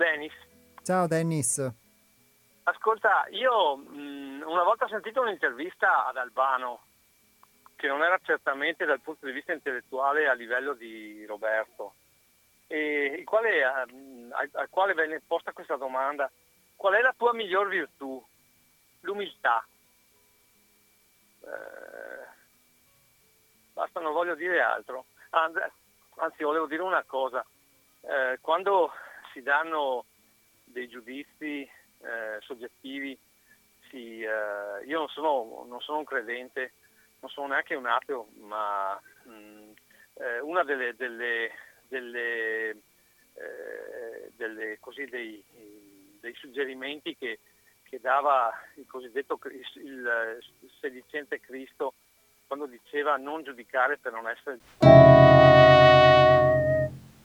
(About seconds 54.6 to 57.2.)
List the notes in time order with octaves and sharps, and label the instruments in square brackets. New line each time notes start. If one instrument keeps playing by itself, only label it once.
[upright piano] F1 C#3 G5 [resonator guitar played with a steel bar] E4 [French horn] F#4 [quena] D#5